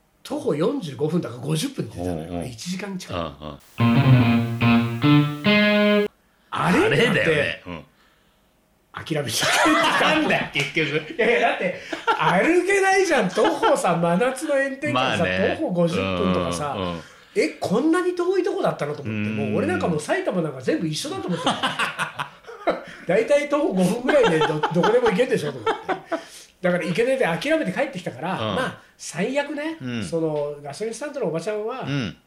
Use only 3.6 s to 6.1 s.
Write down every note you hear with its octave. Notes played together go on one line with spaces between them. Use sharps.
A#2
C#3
C3
B2
A#2
A#2
D3
G#3